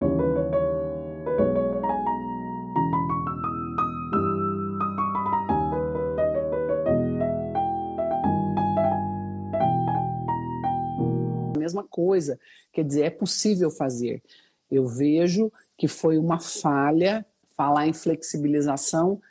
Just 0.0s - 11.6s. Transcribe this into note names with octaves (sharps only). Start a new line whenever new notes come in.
D#2 C#3 E3 G3 C#5
B4
C#5
C#5
B4
B1 B2 G#3 C#5
C#5
C#5
A#5
G#5
A#5
E1 E2 C#3 A#5
B5
C#6
E6
D#6
D#6
G2 E3 G3 E6
D#6
C#6
B5
B5
A#5
D#2 C#3 G3 G#5
B4
B4
D#5
C#5
B4
C#5
E2 B2 G#3 D#5
E5
G5
E5
G5
G1 G2 D#3 G#5
G#5
E5
G5
G#5
E5
E1 E2 B2 G5
G#5
G5
A#5
G5
E1 E2 B2 A#3